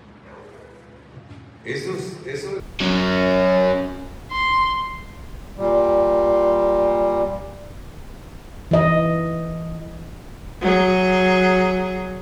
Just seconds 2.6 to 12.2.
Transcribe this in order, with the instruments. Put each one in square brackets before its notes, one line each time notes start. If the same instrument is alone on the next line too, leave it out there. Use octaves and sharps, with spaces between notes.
[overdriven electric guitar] F#3 C#4
[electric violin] C6
[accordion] A#2 G3
[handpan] E3 D#5
[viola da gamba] F#3 G#4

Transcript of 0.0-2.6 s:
Eso, eso,